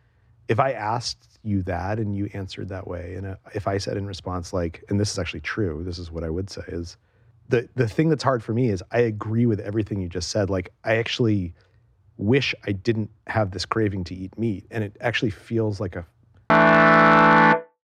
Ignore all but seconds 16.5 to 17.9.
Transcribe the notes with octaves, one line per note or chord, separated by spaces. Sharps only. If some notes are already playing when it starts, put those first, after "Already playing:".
Already playing: E3 A3 D4